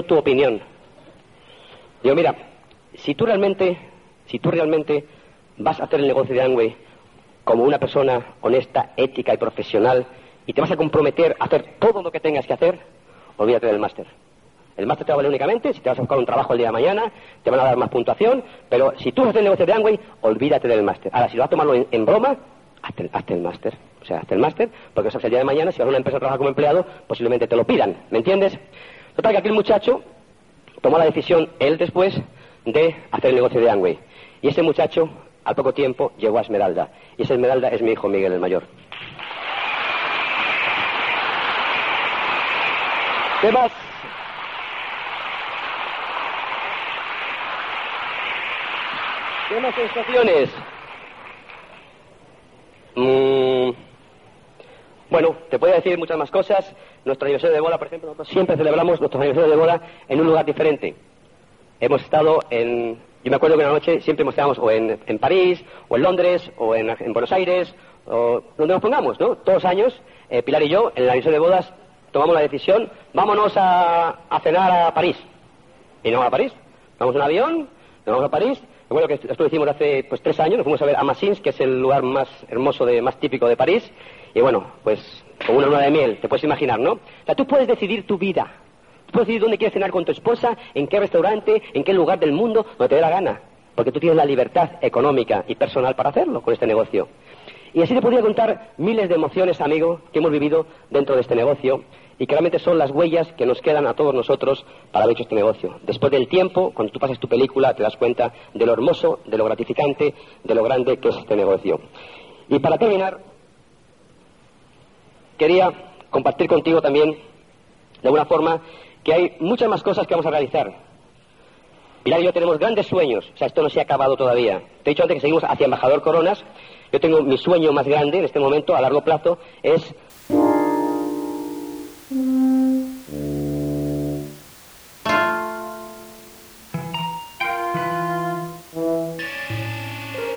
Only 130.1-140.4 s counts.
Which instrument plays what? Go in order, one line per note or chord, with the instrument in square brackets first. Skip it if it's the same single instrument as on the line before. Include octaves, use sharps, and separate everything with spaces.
[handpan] D4 D#4 F4 G#4 A#4
[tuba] C4
D2
[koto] A3 F4
[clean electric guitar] E3
A#5
[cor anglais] F4 [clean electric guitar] A#4 F5 G5
[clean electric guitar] E3 B4
[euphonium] E3
[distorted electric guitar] C#4 D4 [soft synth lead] A6
[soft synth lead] A2
[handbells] A#4 C5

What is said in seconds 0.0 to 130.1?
tu opinión. Digo, mira, si tú realmente, si tú realmente vas a hacer el negocio de Angway como una persona honesta, ética y profesional, y te vas a comprometer a hacer todo lo que tengas que hacer, olvídate del máster. El máster te va a valer únicamente si te vas a buscar un trabajo el día de mañana, te van a dar más puntuación, pero si tú haces el negocio de Angway, olvídate del máster. Ahora, si lo vas a tomarlo en, broma, hazte, el máster. O sea, hazte el máster, porque el día de mañana, si vas a una empresa a trabajar como empleado, posiblemente te lo pidan. ¿Me entiendes? Total, que aquel muchacho tomó la decisión, él después, de hacer el negocio de Angway. Y ese muchacho, al poco tiempo, llegó a Esmeralda. Y esa Esmeralda es mi hijo Miguel, el mayor. ¿Qué más? ¿Qué más sensaciones? Mm, bueno, te puedo decir muchas más cosas. Nuestro aniversario de boda, por ejemplo, nosotros siempre celebramos nuestro aniversario de boda en un lugar diferente. Hemos estado en... Yo me acuerdo que una noche siempre hemos o en, París, o en Londres, o en, Buenos Aires, o donde nos pongamos, ¿no? Todos los años, eh, Pilar y yo, en el aniversario de bodas, tomamos la decisión, vámonos a, cenar a París. Y no a París. Vamos en un avión, nos vamos a París, bueno, que esto lo hicimos hace pues tres años, nos fuimos a ver a Massins, que es el lugar más hermoso, de, más típico de París, y bueno, pues con una luna de miel, te puedes imaginar, ¿no? O sea, tú puedes decidir tu vida, tú puedes decidir dónde quieres cenar con tu esposa, en qué restaurante, en qué lugar del mundo, donde te dé la gana, porque tú tienes la libertad económica y personal para hacerlo con este negocio. Y así te podría contar miles de emociones, amigo, que hemos vivido dentro de este negocio y que realmente son las huellas que nos quedan a todos nosotros para haber hecho este negocio. Después del tiempo, cuando tú pases tu película, te das cuenta de lo hermoso, de lo gratificante, de lo grande que es este negocio. Y para terminar, quería compartir contigo también, de alguna forma, que hay muchas más cosas que vamos a realizar. Pilar y yo tenemos grandes sueños, o sea, esto no se ha acabado todavía. Te he dicho antes que seguimos hacia Embajador Coronas. Yo tengo mi sueño más grande en este momento, a largo plazo, es